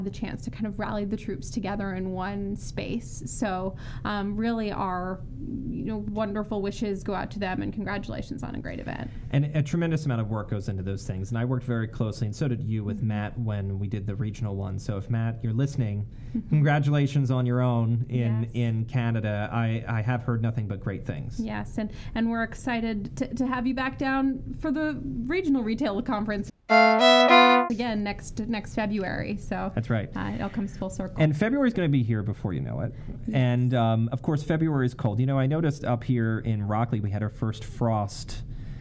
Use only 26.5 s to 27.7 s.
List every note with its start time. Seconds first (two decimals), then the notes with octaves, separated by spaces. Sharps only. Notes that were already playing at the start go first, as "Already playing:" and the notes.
26.70 A3 F5
27.00 B3 E5
27.29 B3 F4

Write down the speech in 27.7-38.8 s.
again next next February. So That's right. uh, it all comes full circle. And February is going to be here before you know it. And um, of course, February is cold. You know, I noticed up here in Rockleigh we had our first frost